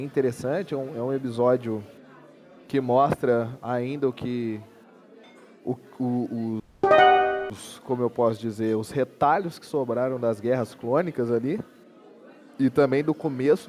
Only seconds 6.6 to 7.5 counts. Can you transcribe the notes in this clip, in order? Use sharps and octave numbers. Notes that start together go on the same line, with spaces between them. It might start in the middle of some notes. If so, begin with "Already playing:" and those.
G4
D#5
F#5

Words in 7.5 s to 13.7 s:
os, como eu posso dizer, os retalhos que sobraram das guerras clônicas ali e também do começo